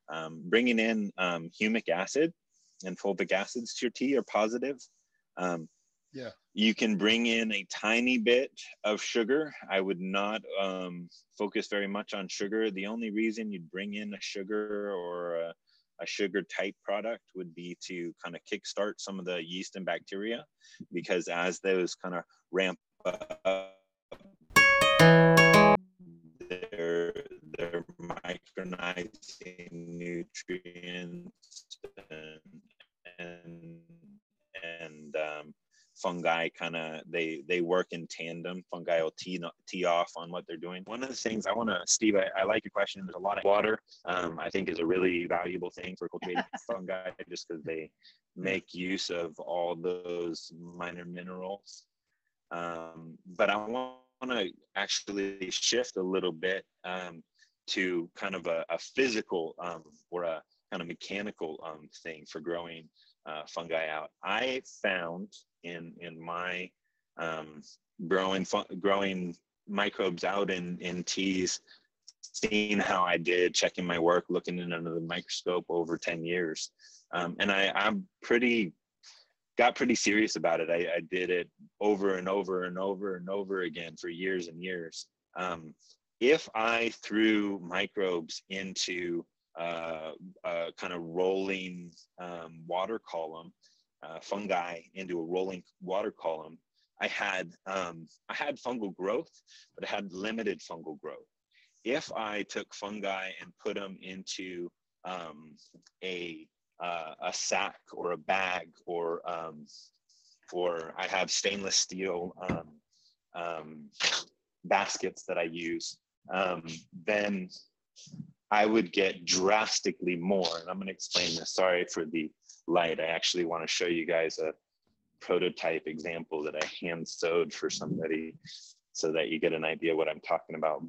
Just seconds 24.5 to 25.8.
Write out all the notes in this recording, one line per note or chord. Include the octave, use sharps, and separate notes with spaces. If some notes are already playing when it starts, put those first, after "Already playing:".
C#5
D#5
E3
C#5
G#3